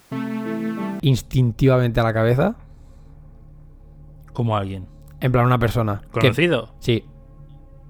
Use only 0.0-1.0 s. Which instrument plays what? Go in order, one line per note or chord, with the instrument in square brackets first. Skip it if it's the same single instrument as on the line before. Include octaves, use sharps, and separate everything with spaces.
[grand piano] C3 [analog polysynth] A3
[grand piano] E3
G3